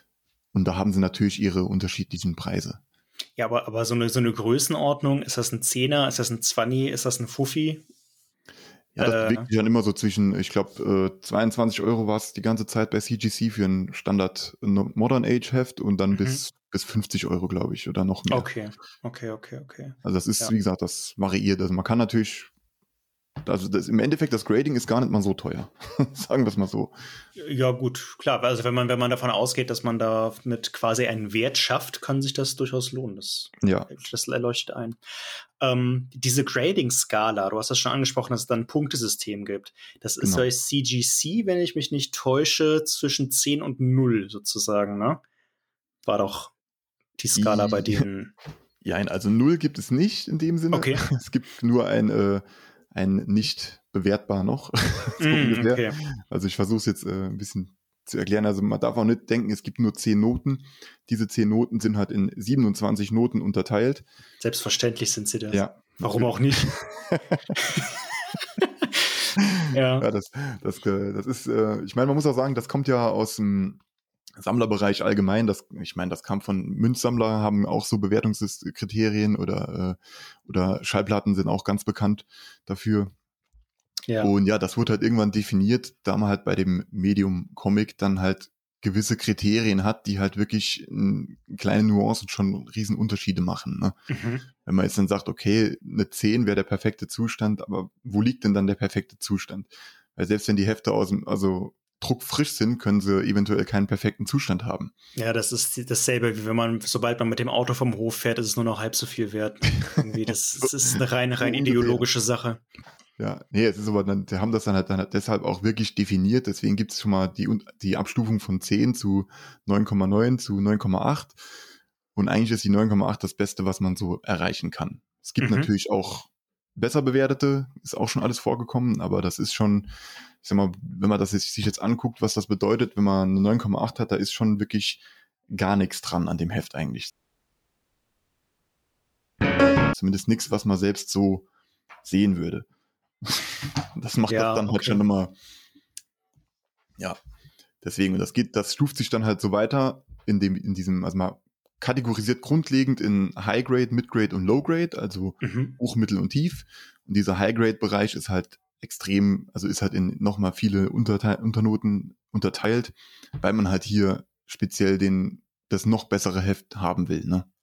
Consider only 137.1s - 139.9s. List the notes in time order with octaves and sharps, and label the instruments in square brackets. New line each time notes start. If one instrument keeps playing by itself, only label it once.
[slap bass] F2 C#3
[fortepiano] C#4
[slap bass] D1 A#2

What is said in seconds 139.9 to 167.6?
Zumindest nichts, was man selbst so sehen würde. das macht ja, das dann halt okay. halt schon immer, ja, Deswegen, das geht, das stuft sich dann halt so weiter in dem, in diesem, also mal kategorisiert grundlegend in High Grade, Mid Grade und Low Grade, also mhm. hoch, mittel und tief. Und dieser High Grade Bereich ist halt extrem, also ist halt in nochmal viele Unterte Unternoten unterteilt, weil man halt hier speziell den, das noch bessere Heft haben will, ne?